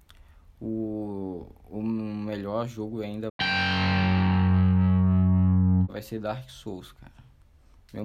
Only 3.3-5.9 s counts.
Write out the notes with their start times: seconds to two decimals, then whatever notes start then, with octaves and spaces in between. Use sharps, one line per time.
3.41 F#2 G5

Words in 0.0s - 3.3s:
o, o melhor jogo ainda